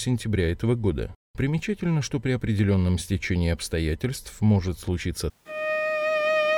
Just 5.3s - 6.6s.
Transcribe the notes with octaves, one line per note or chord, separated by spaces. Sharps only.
D#5